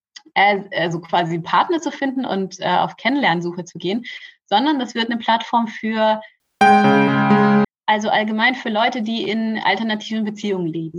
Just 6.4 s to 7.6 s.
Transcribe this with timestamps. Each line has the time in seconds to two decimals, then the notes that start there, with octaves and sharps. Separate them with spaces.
6.61 G#3 G5
6.84 C#3
7.08 G#3
7.30 G#3